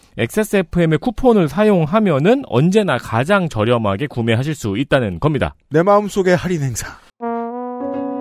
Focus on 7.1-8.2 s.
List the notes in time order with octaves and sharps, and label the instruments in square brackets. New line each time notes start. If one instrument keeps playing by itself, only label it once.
[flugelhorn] A#3
B3
[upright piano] C#4
C#4